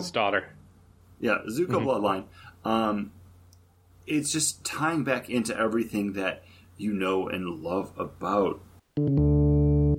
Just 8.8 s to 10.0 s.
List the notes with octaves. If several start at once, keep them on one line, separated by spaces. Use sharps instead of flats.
D3
C#3
D2 D3